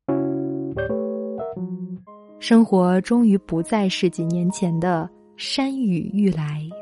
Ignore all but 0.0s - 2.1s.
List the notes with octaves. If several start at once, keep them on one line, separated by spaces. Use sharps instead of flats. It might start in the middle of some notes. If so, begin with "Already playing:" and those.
C#3 C#4 E4 F#4
D2 A2 G4 C#5 D5 G6
A3 G4 B4 C#5
A#4 E5 F#5
F3 F#3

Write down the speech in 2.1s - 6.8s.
生活终于不再是几年前的山雨欲来